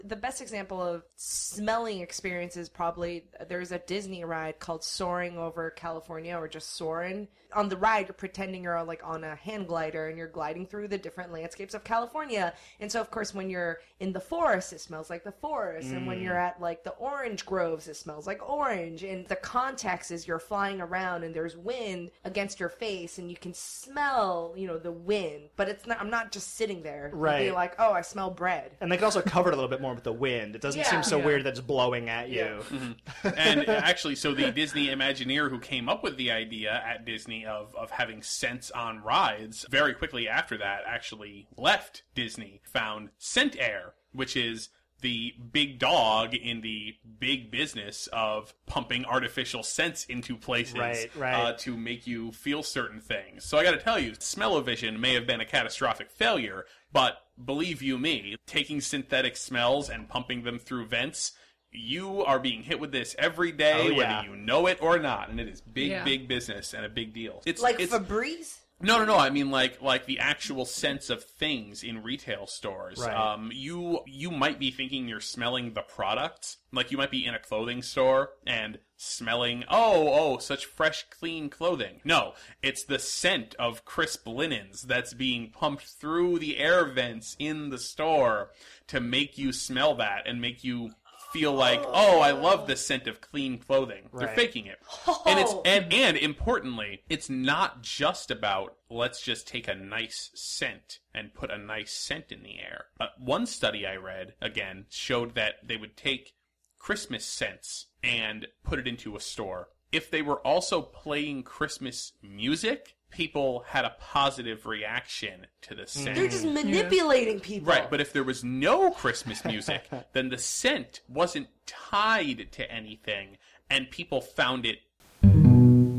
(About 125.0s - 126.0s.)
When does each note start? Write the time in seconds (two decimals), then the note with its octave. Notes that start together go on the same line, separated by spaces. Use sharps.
125.23 G2
125.34 D#3
125.44 B2